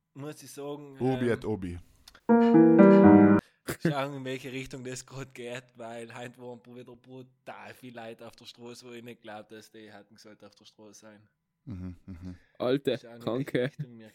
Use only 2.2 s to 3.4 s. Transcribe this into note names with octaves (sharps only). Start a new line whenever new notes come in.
A#3
E3
G3
G#2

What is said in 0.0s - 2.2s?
muss ich sagen, Obi ähm, hat Obi.